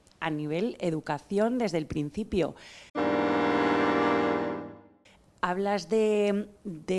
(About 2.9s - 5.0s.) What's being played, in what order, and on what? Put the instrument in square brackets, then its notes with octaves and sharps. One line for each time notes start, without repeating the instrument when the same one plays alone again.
[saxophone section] E2 G#2 G3 A#3 D4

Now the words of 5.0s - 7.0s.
Hablas de,